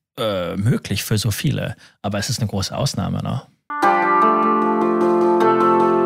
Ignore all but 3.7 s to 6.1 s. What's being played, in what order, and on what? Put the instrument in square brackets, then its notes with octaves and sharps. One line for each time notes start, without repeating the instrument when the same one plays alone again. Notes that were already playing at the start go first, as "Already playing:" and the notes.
Already playing: [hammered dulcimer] D4
F3 G3 G4
F3
A3
A3
F3
F3
F3
F3
C3 A3 A4
F3
F3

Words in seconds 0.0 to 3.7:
äh, möglich für so viele. Aber es ist eine große Ausnahme, ne?